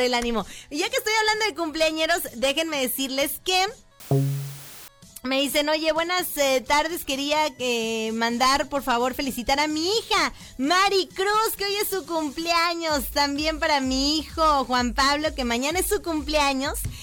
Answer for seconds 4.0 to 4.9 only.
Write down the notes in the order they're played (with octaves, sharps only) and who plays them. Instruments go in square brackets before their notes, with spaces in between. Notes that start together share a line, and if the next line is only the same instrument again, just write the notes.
[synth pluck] C#3